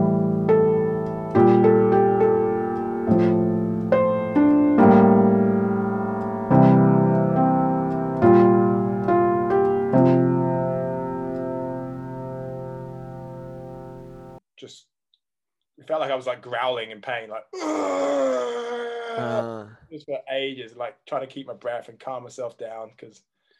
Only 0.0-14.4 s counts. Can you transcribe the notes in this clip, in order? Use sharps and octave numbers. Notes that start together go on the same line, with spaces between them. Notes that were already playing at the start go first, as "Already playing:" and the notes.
Already playing: A2 E3 G3
A4
A#2 G3 G4
A4
G4
A4
A2 F3
C5
D4
A2 G3 A#3
C3 E3 G3
C4
A#2 G3 F4
F4
G4
C3 F3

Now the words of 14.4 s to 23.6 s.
just it felt like I was like growling in pain, like uh. just for ages, like trying to keep my breath and calm myself down because